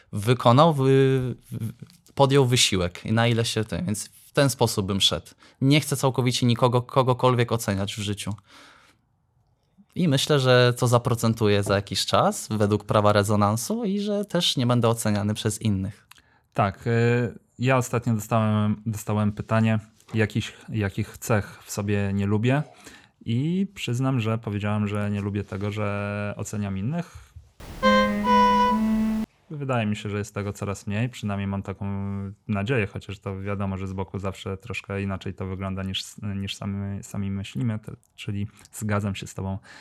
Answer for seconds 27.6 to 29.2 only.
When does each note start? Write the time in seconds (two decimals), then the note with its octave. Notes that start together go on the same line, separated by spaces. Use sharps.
27.83 G#3 C5
28.25 G#3 B4
28.66 A3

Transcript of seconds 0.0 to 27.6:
wykonał, wy, podjął wysiłek i na ile się tym, więc w ten sposób bym szedł. Nie chcę całkowicie nikogo, kogokolwiek oceniać w życiu. I myślę, że to zaprocentuje za jakiś czas według prawa rezonansu i że też nie będę oceniany przez innych. Tak, y, ja ostatnio dostałem, dostałem pytanie, jakich, jakich cech w sobie nie lubię i przyznam, że powiedziałem, że nie lubię tego, że oceniam innych.